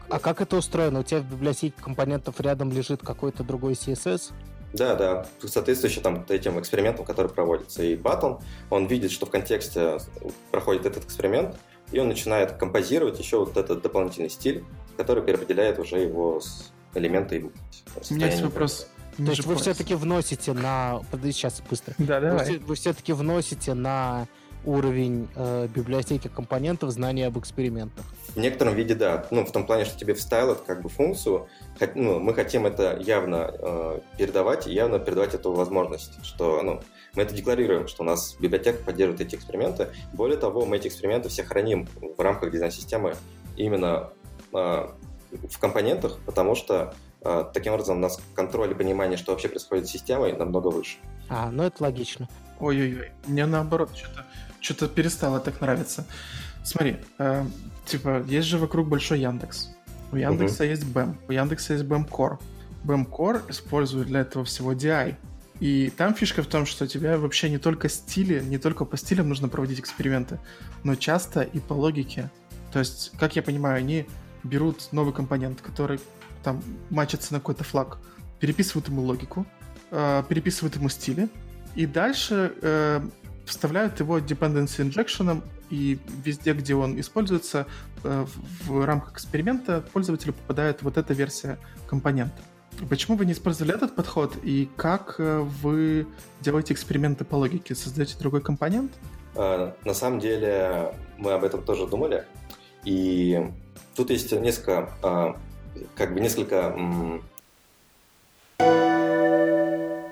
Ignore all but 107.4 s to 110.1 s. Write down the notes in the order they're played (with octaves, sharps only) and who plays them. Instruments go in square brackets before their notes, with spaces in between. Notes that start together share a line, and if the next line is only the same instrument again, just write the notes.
[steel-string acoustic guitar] E3 B4 [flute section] D5 [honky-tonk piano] F#5